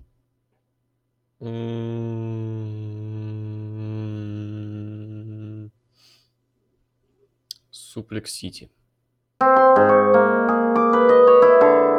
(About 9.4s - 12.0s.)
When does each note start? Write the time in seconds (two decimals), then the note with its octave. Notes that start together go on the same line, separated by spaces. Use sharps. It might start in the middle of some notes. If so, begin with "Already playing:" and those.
9.41 C4
9.56 C6
9.76 G#2
9.89 C#6
10.14 A#3
10.48 G#4
10.76 D6
10.93 B4
11.09 D#5
11.27 C#5
11.42 E4
11.61 D3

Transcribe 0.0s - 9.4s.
М, Суплекс Сити.